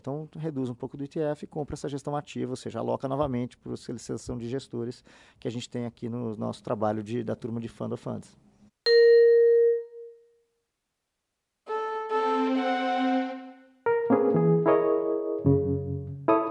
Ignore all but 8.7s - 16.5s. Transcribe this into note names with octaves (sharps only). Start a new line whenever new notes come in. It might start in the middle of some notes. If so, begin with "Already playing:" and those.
A#4
A4
C4 A4
F#5
A#4
A#3 C4 C#4 G#4 B4
E3 G#4
E4 G#4 A#4 C#5 D#5
F#2 C#3
E4 A4 C#5 D#6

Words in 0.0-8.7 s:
Então, reduz um pouco do ETF e compra essa gestão ativa, ou seja, aloca novamente para a seleção de gestores que a gente tem aqui no nosso trabalho de, da turma de Fund of Funds.